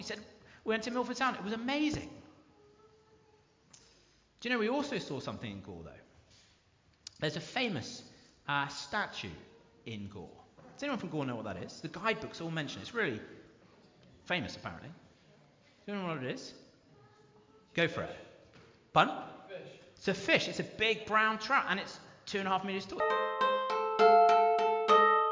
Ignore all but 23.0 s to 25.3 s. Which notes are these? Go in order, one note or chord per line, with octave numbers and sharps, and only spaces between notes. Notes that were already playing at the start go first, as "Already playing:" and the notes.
Already playing: A4 D#5
C5
C5
A4
A4 F5
A4
A4
A4 D#5